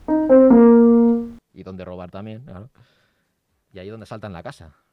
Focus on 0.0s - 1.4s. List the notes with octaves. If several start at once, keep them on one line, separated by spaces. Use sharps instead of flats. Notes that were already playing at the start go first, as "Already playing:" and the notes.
D#4
C4
A#3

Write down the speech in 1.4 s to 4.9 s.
y dónde robar también, claro. Y ahí es donde saltan la casa.